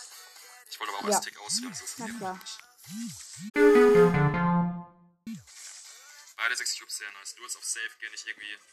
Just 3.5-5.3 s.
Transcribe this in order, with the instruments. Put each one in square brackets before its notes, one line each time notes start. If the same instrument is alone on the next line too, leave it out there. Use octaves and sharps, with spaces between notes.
[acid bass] D4 [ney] G#4
[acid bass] B3
F3
D3
F3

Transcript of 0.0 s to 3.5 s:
Ich wollte aber auch Ja. als Tick ausführen. So Na klar.